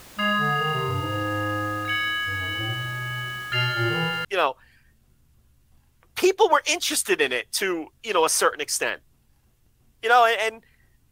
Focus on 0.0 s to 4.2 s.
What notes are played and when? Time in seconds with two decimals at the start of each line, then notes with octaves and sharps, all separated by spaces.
0.18 G#3 D#6 G#6 C7 F7
0.39 D3
0.59 D#3
0.74 C3
0.88 G2
1.01 G#2
1.85 G#6 C#7 F#7
2.27 G2
2.38 F#2
2.48 G#2
2.58 A2
2.69 B2
3.52 B2 F6 A6 C7 F7
3.73 A#2
3.90 D#3
3.94 E3